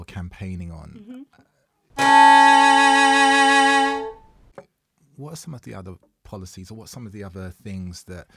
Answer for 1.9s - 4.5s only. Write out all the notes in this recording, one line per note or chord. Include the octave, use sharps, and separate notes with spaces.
A3 C#4 B4